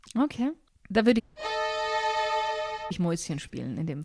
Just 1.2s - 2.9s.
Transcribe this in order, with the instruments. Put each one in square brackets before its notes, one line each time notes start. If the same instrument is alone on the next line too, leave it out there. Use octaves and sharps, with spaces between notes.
[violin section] A4 D#5